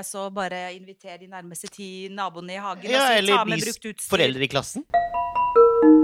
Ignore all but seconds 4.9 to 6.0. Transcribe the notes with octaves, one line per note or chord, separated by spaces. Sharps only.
F5
B5
B5
A#4
D#4